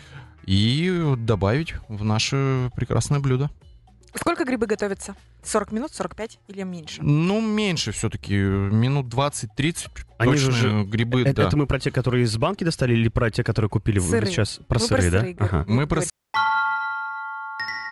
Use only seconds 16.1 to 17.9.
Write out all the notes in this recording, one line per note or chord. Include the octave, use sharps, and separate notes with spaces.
A5 C#6 F6 B6
A#6
B6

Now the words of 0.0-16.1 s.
и добавить в наше прекрасное блюдо. Сколько грибы готовятся? 40 минут, 45 или меньше? Ну, меньше все-таки, минут 20-30 Они точно же- грибы, это, да. это мы про те, которые из банки достали, или про те, которые купили Сырые. сейчас? Про Мы про сырые, да? сырые говорим. Ага. Мы про Говорит.